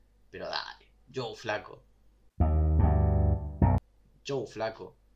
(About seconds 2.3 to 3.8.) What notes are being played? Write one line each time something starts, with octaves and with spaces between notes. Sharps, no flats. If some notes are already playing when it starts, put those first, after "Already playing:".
D#2
D2 G2
B1 F#2